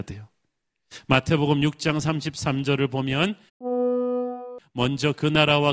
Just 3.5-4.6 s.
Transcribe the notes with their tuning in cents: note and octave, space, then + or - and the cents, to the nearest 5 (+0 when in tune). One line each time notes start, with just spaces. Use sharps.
B3 +0